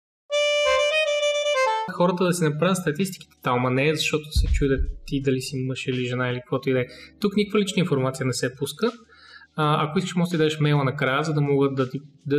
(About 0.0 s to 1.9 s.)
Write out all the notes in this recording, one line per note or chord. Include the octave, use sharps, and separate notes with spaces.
D5
C5
D5
D#5
D5
D5
D5
D5
C5
A4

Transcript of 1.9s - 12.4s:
хората да си направят статистиките там, а не е защото се чудят ти дали си мъж или жена или каквото и да е. Тук никаква лична информация не се пуска. А, ако искаш, може да дадеш мейла накрая, за да, могат да, ти, да,